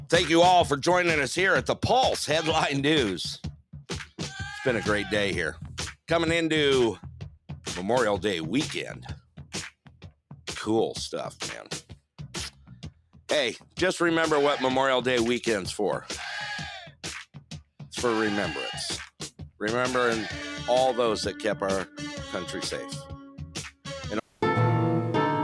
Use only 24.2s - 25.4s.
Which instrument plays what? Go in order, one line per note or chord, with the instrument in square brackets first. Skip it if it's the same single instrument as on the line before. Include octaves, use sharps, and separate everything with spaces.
[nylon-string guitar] D#3 E3 F4 [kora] A4
[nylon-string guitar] A#2 D#3 E3
[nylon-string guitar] D3 [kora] D#4 A4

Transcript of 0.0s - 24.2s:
Thank you all for joining us here at the Pulse Headline News. It's been a great day here. Coming into Memorial Day weekend. Cool stuff, man. Hey, just remember what Memorial Day weekend's for. It's for remembrance. Remembering all those that kept our country safe. And